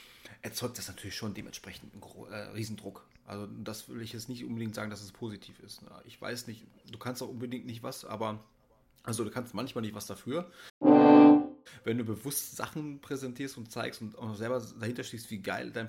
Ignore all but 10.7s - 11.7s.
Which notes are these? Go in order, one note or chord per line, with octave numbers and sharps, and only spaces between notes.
D2 B2 D3 C4 D4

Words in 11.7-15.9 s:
wenn du bewusst Sachen präsentierst und zeigst und auch selber dahinter stehst, wie geil dein